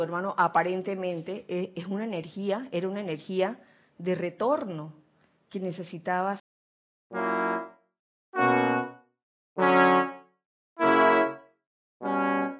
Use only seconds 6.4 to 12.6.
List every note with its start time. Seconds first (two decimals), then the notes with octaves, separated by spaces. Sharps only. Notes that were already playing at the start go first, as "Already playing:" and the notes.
7.12 A#2 F#3 A#3 C#4 E4
8.35 B2 A#3 C#4 F#4
9.57 D3 F#3 C#4
10.79 C#3 F#3 A#3 C#4 E4
12.01 B2 G3 C#4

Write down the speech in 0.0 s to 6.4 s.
hermano aparentemente es una energía, era una energía de retorno que necesitaba